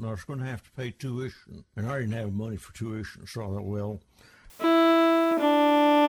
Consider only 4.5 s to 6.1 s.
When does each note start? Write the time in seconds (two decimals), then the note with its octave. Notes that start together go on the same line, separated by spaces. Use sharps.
4.61 E4
5.39 D4